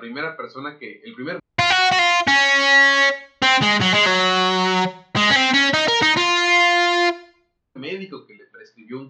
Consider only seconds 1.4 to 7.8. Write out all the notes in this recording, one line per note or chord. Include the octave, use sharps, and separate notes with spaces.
F4
F#4
F#4
F4
C#4
C4
G#3
F#3
G#3
F#3
G#3
C#4
C4
C#4
D#4
A#4
D#4
F4